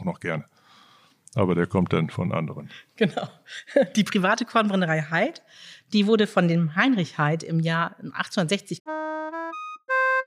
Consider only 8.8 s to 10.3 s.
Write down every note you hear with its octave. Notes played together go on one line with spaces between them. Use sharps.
D#4
E4
D#6
C5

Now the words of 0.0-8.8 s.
noch gerne. Aber der kommt dann von anderen. Genau. Die private Kornbrennerei Heid, die wurde von dem Heinrich Heid im Jahr 1860